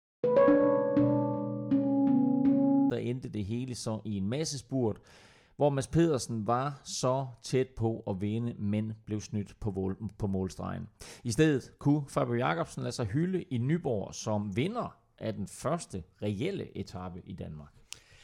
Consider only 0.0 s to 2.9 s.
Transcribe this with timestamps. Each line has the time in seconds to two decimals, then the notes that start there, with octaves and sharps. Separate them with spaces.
0.23 C#3 E3 A3 B4
0.37 C#5
0.48 D4
0.60 B2 G#3
0.97 B2 G#3 D4
1.34 B2 G#3
1.70 B2 G#3 C#4
2.07 D3 A3 B3
2.45 D3 A3 C#4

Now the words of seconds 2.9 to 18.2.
der endte det hele så i en masse spurt, hvor Mads Pedersen var så tæt på at vinde, men blev snydt på, mål, på målstregen. I stedet kunne Fabio Jacobsen lade sig hylde i Nyborg som vinder af den første reelle etape i Danmark.